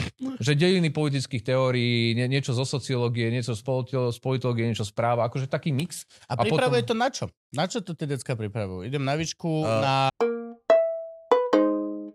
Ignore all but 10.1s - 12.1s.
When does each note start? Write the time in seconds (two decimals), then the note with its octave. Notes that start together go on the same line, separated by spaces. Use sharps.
10.21 A#3
10.70 E5
11.31 B4
11.53 G#3 D#4 C5